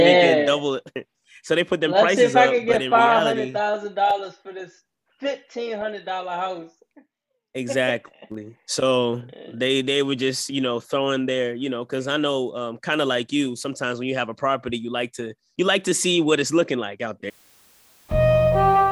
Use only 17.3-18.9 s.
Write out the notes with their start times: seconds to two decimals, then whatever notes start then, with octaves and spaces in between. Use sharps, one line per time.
18.11 E1 F3 D#5
18.54 G4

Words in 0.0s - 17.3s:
we can double it." So they put them Let's see if prices I up, can but get in five hundred thousand dollars for this fifteen hundred dollar house. Exactly. So they they were just you know throwing their you know because I know um, kind of like you. Sometimes when you have a property, you like to you like to see what it's looking like out there.